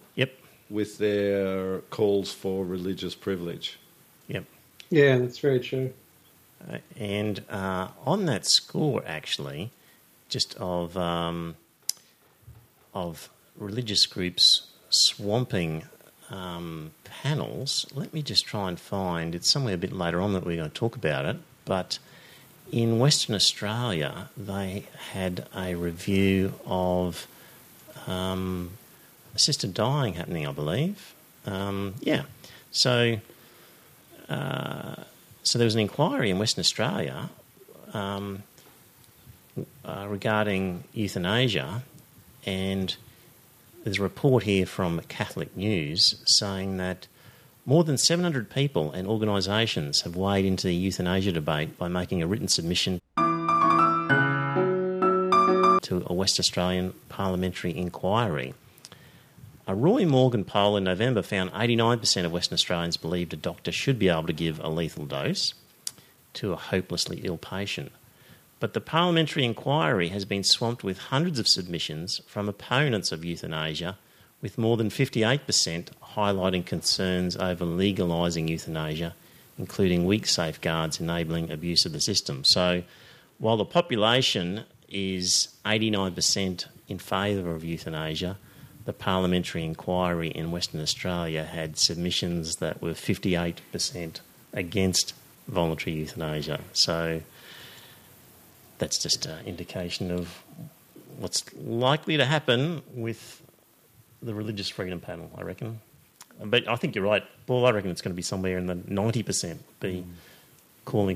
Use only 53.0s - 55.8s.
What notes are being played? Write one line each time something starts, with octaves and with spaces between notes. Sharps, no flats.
E3 D6
D6
E3 C#6
D6
E6
C#3 F#6
F#3
F#3 E6
D6
F#3
D6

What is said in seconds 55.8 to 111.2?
to a West Australian parliamentary inquiry. A Roy Morgan poll in November found 89% of Western Australians believed a doctor should be able to give a lethal dose to a hopelessly ill patient. But the parliamentary inquiry has been swamped with hundreds of submissions from opponents of euthanasia, with more than 58% highlighting concerns over legalising euthanasia, including weak safeguards enabling abuse of the system. So, while the population is 89% in favour of euthanasia, the parliamentary inquiry in Western Australia had submissions that were 58% against voluntary euthanasia. So that's just an indication of what's likely to happen with the Religious Freedom Panel, I reckon. But I think you're right, Paul. I reckon it's going to be somewhere in the 90% be calling